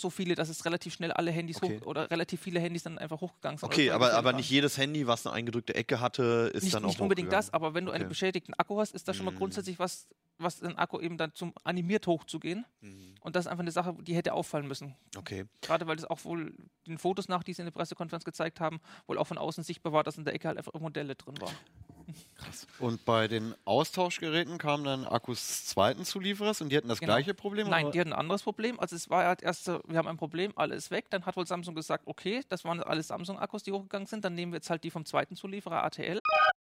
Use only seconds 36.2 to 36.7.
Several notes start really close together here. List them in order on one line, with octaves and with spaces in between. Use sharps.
D#6 D#5 G5 F#5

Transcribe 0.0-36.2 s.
so viele, dass es relativ schnell alle Handys Okay. hoch oder relativ viele Handys dann einfach hochgegangen sind. Okay, aber, aber waren. nicht jedes Handy, was eine eingedrückte Ecke hatte, ist nicht, dann auch nicht unbedingt das, aber wenn du einen Okay. beschädigten Akku hast, ist das schon mal Mhm. grundsätzlich was, was den Akku eben dann zum animiert hochzugehen. Mhm. Und das ist einfach eine Sache, die hätte auffallen müssen. Okay. Gerade weil das auch wohl den Fotos nach, die sie in der Pressekonferenz gezeigt haben, wohl auch von außen sichtbar war, dass in der Ecke halt einfach Modelle drin waren. Und bei den Austauschgeräten kamen dann Akkus zweiten Zulieferers und die hatten das Genau. gleiche Problem? Nein, die hatten ein anderes Problem. Also es war halt erst, wir haben ein Problem, alles weg. Dann hat wohl Samsung gesagt, okay, das waren alles Samsung-Akkus, die hochgegangen sind. Dann nehmen wir jetzt halt die vom zweiten Zulieferer ATL.